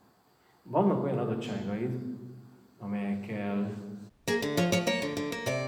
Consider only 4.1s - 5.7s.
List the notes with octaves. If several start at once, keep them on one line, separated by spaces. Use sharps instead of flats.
A#3 G#4
D3
F3 C#5
F3 C#5
A#3 C#5
D3
D3
A#3
C3 D5